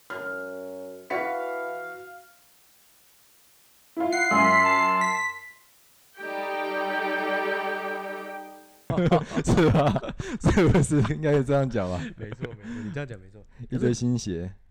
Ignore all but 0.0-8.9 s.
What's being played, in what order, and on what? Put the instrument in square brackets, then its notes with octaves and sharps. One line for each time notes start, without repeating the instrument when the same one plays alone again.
[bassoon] F#2 [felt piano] F6
[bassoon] E3 [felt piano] F#4 B6 C#7 [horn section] F5
[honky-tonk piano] E4 F4
[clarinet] F#5 [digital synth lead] C7
[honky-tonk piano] F#2 [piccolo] G#5 [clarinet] C6
[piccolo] B6
A5
[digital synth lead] B6
[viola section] G3 D#4 G4 A4 G5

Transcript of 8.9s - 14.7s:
是吧？是不是应该是这样讲吧？没错没错，你这样讲没错。一堆新鞋，